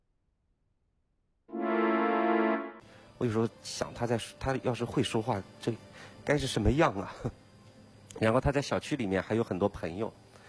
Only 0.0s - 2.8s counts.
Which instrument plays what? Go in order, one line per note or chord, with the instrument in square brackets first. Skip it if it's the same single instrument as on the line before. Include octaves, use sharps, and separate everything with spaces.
[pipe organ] A3 A#3 C#4 E4 F4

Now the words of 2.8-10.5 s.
我有时候想他在他要是会说话，这该是什么样啊？然后他在小区里面还有很多朋友，